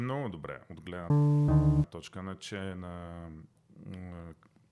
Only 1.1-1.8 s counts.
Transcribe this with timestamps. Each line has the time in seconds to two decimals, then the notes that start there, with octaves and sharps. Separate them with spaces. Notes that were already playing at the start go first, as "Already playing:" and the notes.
Already playing: D3
1.48 D2 D3 D#3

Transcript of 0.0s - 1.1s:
много добре, от гледна